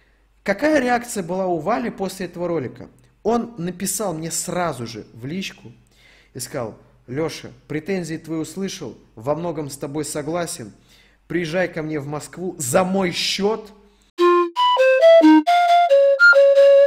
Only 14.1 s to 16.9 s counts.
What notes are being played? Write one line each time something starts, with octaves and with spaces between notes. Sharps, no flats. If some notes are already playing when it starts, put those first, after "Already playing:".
F4
B5
C5
E5
D#4
F5
F5
C#5
F6
C#5
C#5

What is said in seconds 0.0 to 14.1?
Какая реакция была у Вали после этого ролика? Он написал мне сразу же в личку и сказал, Леша, претензии твои услышал, во многом с тобой согласен, приезжай ко мне в Москву за мой счет,